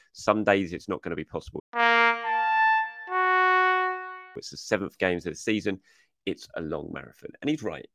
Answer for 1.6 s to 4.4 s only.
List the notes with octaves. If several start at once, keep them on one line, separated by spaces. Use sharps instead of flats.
A#3
A5
F#4